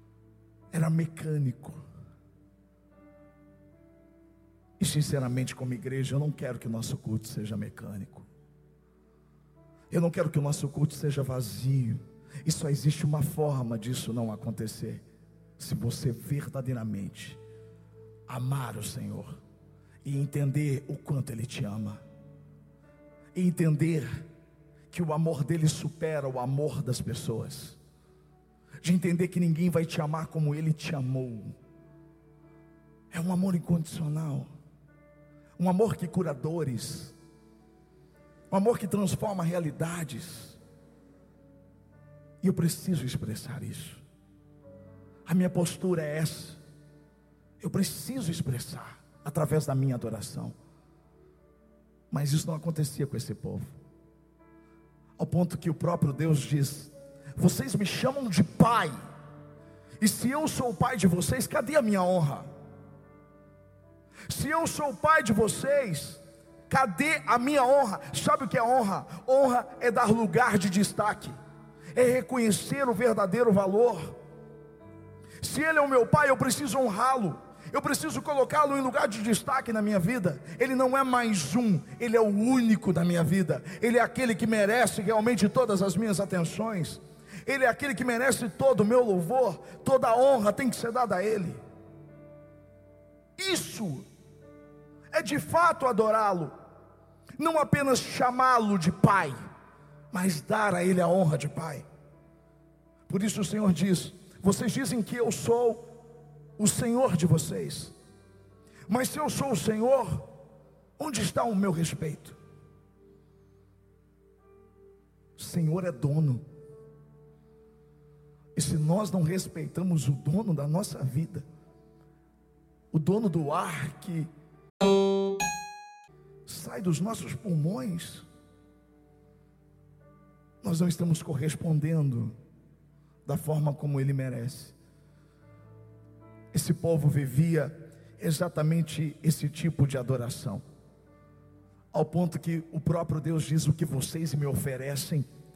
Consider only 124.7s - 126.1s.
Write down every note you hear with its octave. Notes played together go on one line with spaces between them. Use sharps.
G3
G#5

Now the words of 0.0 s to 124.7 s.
era mecânico. E sinceramente, como igreja, eu não quero que o nosso culto seja mecânico. Eu não quero que o nosso culto seja vazio. E só existe uma forma disso não acontecer: se você verdadeiramente amar o Senhor e entender o quanto Ele te ama, e entender que o amor dele supera o amor das pessoas, de entender que ninguém vai te amar como Ele te amou. É um amor incondicional, um amor que cura dores, um amor que transforma realidades. E eu preciso expressar isso. A minha postura é essa. Eu preciso expressar através da minha adoração. Mas isso não acontecia com esse povo. Ao ponto que o próprio Deus diz: Vocês me chamam de pai. E se eu sou o pai de vocês, cadê a minha honra? Se eu sou o pai de vocês, Cadê a minha honra? Sabe o que é honra? Honra é dar lugar de destaque, é reconhecer o verdadeiro valor. Se Ele é o meu Pai, eu preciso honrá-lo. Eu preciso colocá-lo em lugar de destaque na minha vida. Ele não é mais um, ele é o único da minha vida. Ele é aquele que merece realmente todas as minhas atenções. Ele é aquele que merece todo o meu louvor, toda a honra tem que ser dada a Ele. Isso é de fato adorá-lo, não apenas chamá-lo de Pai, mas dar a Ele a honra de Pai. Por isso o Senhor diz: Vocês dizem que eu sou o Senhor de vocês, mas se eu sou o Senhor, onde está o meu respeito? O Senhor é dono. E se nós não respeitamos o dono da nossa vida, o dono do ar que